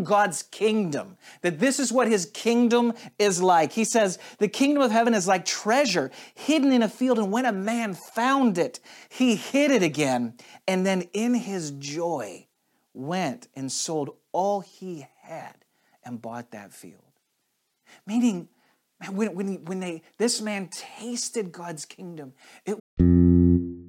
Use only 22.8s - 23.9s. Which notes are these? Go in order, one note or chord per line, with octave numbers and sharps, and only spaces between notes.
F2